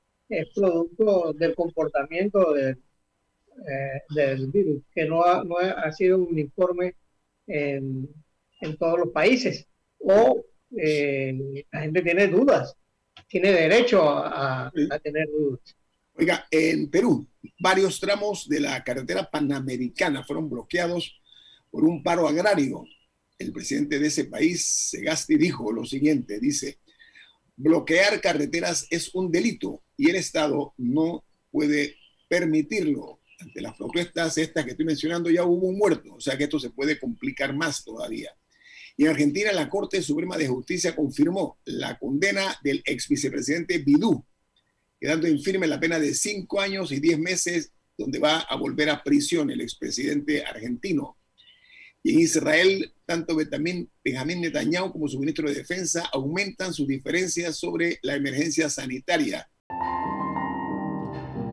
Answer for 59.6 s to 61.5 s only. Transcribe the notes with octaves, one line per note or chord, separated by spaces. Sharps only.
F2 A5
A#5
C6
D#3 G3 C6
C6
F2 A#5
D#3 G3
C2
A#2 G3 A#3